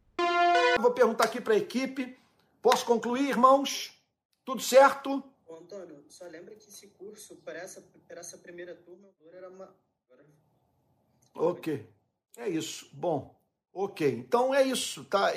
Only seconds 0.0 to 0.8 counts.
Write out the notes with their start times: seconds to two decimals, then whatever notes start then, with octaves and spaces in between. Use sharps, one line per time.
0.19 F4
0.55 B4